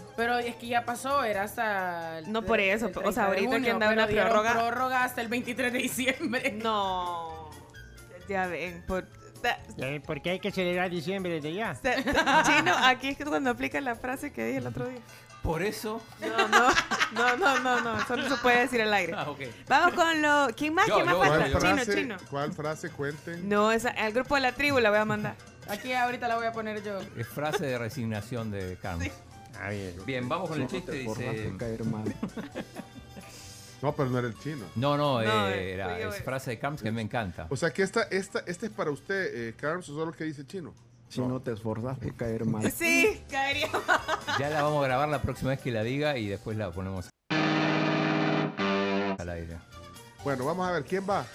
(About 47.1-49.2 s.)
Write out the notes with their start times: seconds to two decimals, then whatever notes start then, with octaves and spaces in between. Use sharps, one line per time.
47.31 G2 D#3
48.59 G2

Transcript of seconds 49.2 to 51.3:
al aire. Bueno, vamos a ver, ¿quién va?